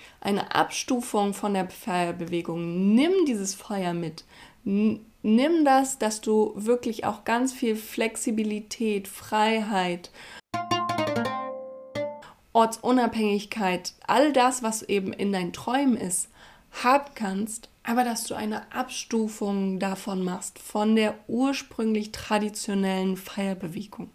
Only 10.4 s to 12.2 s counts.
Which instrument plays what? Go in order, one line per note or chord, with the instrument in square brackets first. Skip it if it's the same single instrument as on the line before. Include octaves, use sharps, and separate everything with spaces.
[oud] F4
F4
F4
D#4
D4
A#3
C4
D4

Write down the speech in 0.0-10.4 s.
eine Abstufung von der Feuerbewegung, nimm dieses Feuer mit. Nimm das, dass du wirklich auch ganz viel Flexibilität, Freiheit,